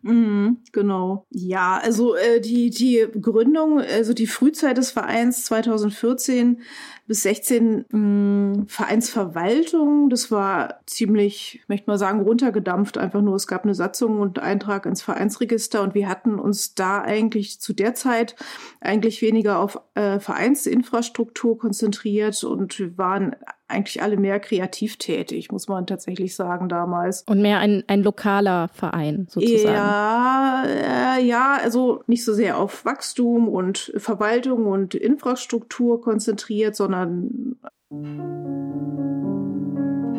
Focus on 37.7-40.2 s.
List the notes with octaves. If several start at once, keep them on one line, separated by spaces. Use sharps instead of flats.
D3
F4
C#4
D3
C#4
G3
D3
C#4
A#3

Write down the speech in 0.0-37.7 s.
Mhm, genau. Ja, also äh, die, die Gründung, also die Frühzeit des Vereins 2014 bis 16 mh, Vereinsverwaltung, das war ziemlich, ich möchte mal sagen, runtergedampft. Einfach nur, es gab eine Satzung und Eintrag ins Vereinsregister und wir hatten uns da eigentlich zu der Zeit eigentlich weniger auf äh, Vereinsinfrastruktur konzentriert und waren eigentlich alle mehr kreativ tätig, muss man tatsächlich sagen damals. Und mehr ein, ein lokaler Verein sozusagen. Ja, äh, ja, also nicht so sehr auf Wachstum und Verwaltung und Infrastruktur konzentriert, sondern